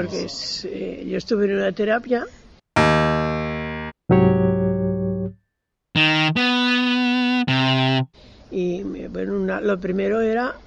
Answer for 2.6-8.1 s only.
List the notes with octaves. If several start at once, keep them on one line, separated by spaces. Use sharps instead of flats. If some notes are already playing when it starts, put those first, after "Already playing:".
D#2
C2 G#2 F#3 G4 C#5
D#3
B3
C3